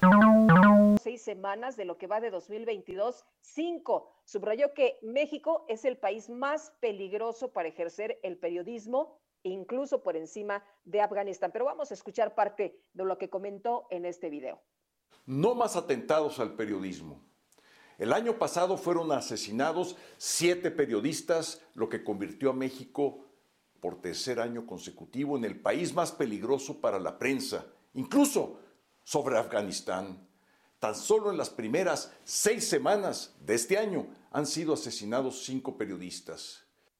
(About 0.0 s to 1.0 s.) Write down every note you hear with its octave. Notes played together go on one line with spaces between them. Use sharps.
F#3
G#3
A3
E3
F#3
G#3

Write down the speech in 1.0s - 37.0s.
seis semanas de lo que va de 2022, cinco. Subrayó que México es el país más peligroso para ejercer el periodismo, incluso por encima de Afganistán. Pero vamos a escuchar parte de lo que comentó en este video. No más atentados al periodismo. El año pasado fueron asesinados siete periodistas, lo que convirtió a México por tercer año consecutivo en el país más peligroso para la prensa, incluso sobre Afganistán. Tan solo en las primeras seis semanas de este año han sido asesinados cinco periodistas.